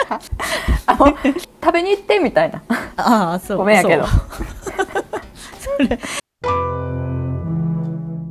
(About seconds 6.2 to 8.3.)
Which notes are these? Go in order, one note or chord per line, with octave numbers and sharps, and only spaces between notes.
F2 C3 B4 B5 D6
C#2 E3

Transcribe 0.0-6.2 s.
食べに行ってみたいな。ああそうごめんやけど。それ